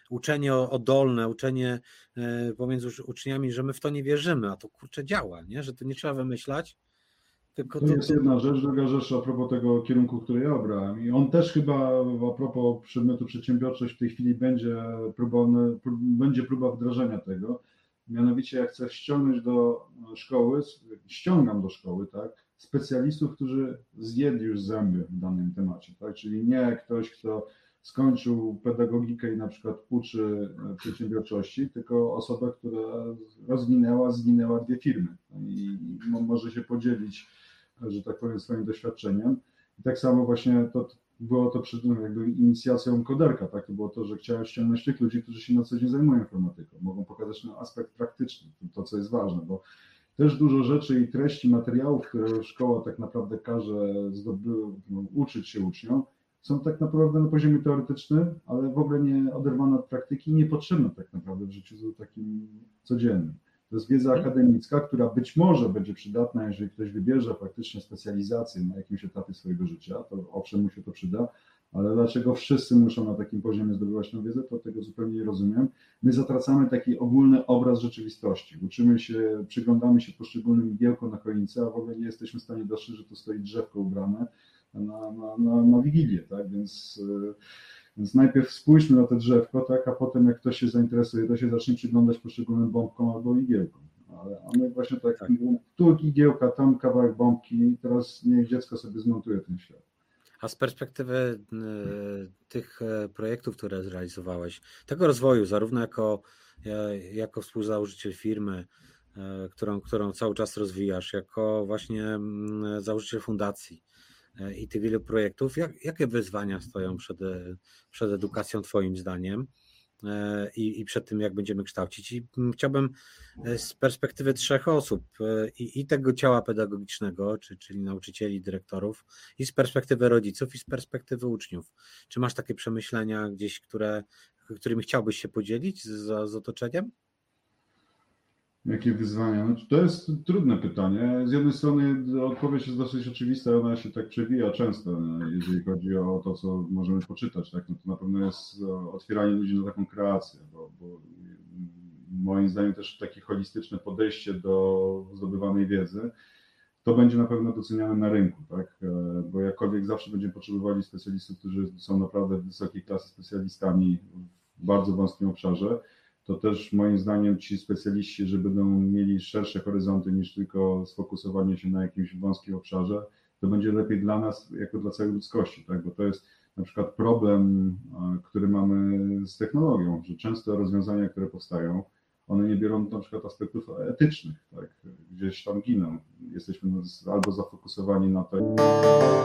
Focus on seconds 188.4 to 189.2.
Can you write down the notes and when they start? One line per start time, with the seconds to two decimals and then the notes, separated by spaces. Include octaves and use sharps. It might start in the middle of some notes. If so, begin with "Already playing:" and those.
Already playing: A2 A3 D4
188.58 D3
188.83 D3
189.01 C3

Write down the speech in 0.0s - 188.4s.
uczenie odolne, uczenie e, pomiędzy uczniami, że my w to nie wierzymy, a to kurczę działa, nie? że to nie trzeba wymyślać, tylko to, to jest jedna rzecz, druga rzecz a propos tego kierunku, który ja obrałem. I on też chyba a propos przedmiotu przedsiębiorczość w tej chwili będzie próba, będzie próba wdrożenia tego. Mianowicie ja chcę ściągnąć do szkoły, ściągam do szkoły, tak, specjalistów, którzy zjedli już zęby w danym temacie, tak, czyli nie ktoś, kto skończył pedagogikę i na przykład uczy przedsiębiorczości, tylko osobę, która rozwinęła, zginęła dwie firmy i może się podzielić że tak powiem, swoim doświadczeniem. I tak samo właśnie to było to przed jakby inicjacją koderka, tak? To było to, że chciałem ściągnąć tych ludzi, którzy się na co dzień zajmują informatyką, mogą pokazać na aspekt praktyczny, to co jest ważne, bo też dużo rzeczy i treści materiałów, które szkoła tak naprawdę każe zdoby, no, uczyć się uczniom, są tak naprawdę na poziomie teoretycznym, ale w ogóle nie oderwane od praktyki i niepotrzebne tak naprawdę w życiu takim codziennym. To jest wiedza akademicka, która być może będzie przydatna, jeżeli ktoś wybierze faktycznie specjalizację na jakimś etapie swojego życia, to owszem mu się to przyda, ale dlaczego wszyscy muszą na takim poziomie zdobywać tę wiedzę, to tego zupełnie nie rozumiem. My zatracamy taki ogólny obraz rzeczywistości. Uczymy się, przyglądamy się poszczególnym igiełkom na choince, a w ogóle nie jesteśmy w stanie dostrzec, że to stoi drzewko ubrane na, na, na, na Wigilię, tak, więc... Yy, więc najpierw spójrzmy na to drzewko, tak, a potem jak ktoś się zainteresuje, to się zacznie przyglądać poszczególnym bombkom albo igiełkom. Ale, a my właśnie tak, tak. tu igiełka, tam kawałek bombki, teraz niech dziecko sobie zmontuje ten świat. A z perspektywy y, tych e, projektów, które zrealizowałeś, tego rozwoju, zarówno jako, jako współzałożyciel firmy, e, którą, którą cały czas rozwijasz, jako właśnie założyciel fundacji, i tych wielu projektów. Jak, jakie wyzwania stoją przed, przed edukacją Twoim zdaniem? E, I, i przed tym, jak będziemy kształcić. I chciałbym e, z perspektywy trzech osób e, i, i tego ciała pedagogicznego, czy, czyli nauczycieli, dyrektorów, i z perspektywy rodziców, i z perspektywy uczniów. Czy masz takie przemyślenia gdzieś, które, którymi chciałbyś się podzielić z, z otoczeniem? Jakie wyzwania? No, to jest trudne pytanie. Z jednej strony odpowiedź jest dosyć oczywista, ona się tak przewija często, jeżeli chodzi o to, co możemy poczytać. Tak? No to na pewno jest otwieranie ludzi na taką kreację, bo, bo moim zdaniem też takie holistyczne podejście do zdobywanej wiedzy, to będzie na pewno doceniane na rynku, tak? Bo jakkolwiek zawsze będziemy potrzebowali specjalistów, którzy są naprawdę wysokiej klasy specjalistami w bardzo wąskim obszarze, to też moim zdaniem ci specjaliści, że będą mieli szersze horyzonty niż tylko sfokusowanie się na jakimś wąskim obszarze, to będzie lepiej dla nas, jako dla całej ludzkości, tak? bo to jest na przykład problem, który mamy z technologią, że często rozwiązania, które powstają, one nie biorą na przykład aspektów etycznych, tak? gdzieś tam giną. Jesteśmy albo zafokusowani na to,